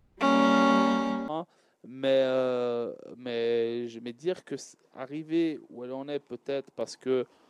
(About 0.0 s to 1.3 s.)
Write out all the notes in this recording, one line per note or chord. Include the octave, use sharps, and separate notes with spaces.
G3 A#3 C#4